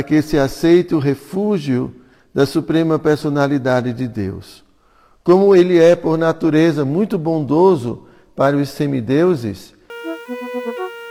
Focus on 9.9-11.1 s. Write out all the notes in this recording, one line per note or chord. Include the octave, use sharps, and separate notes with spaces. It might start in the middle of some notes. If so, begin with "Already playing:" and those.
Already playing: A#4
E4
B3 B4
B3
B3
A#3
F#4 A#4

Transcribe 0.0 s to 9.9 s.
que se aceite o refúgio da Suprema Personalidade de Deus. Como ele é, por natureza, muito bondoso para os semideuses